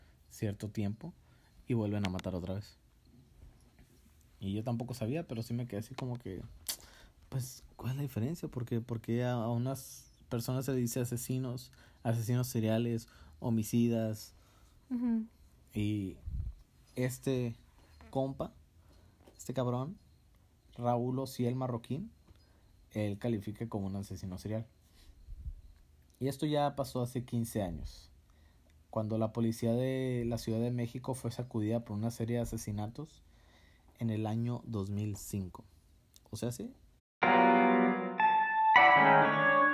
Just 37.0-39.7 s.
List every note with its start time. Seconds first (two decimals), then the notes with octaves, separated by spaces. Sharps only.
37.23 F#3 G3 B3 F4 A#4
38.20 A5
38.76 E4 D5 F#5 B5
38.96 D#3 G#3 A3 C#4 D#4
39.22 D4 C#5